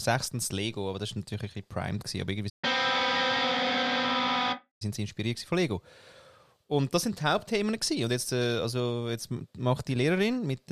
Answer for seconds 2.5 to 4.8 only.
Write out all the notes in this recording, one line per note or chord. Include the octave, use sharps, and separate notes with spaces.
B3 C4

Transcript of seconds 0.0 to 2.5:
sechstens Lego, aber das war natürlich ein bisschen primed, aber irgendwie